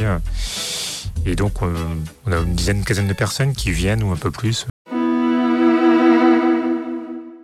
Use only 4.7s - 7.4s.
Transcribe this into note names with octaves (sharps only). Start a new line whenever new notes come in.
B3 E4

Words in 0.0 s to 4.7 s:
euh. Et donc, euh, on a une dizaine, une quinzaine de personnes qui viennent ou un peu plus.